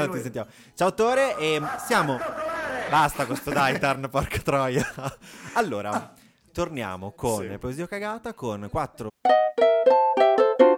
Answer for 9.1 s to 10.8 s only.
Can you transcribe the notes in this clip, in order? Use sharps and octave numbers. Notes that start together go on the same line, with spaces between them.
D#5 F#5
A#4 E5
C5 A5
G4 E5
A4 C5
D4 F4 F#4 C5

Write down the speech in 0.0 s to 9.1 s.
no? ti sentiamo. Ciao Tore, e siamo. Basta con sto Daitarn, porca troia. Allora. Torniamo con Sì. Poesia Cagata con quattro